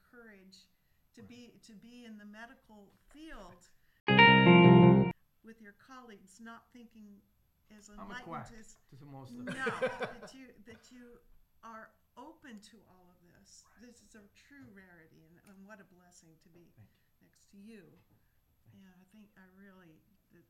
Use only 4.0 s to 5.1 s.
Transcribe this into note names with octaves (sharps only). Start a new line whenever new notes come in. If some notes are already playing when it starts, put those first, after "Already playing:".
C2 G#4
A#4
C2
F3
C2
C2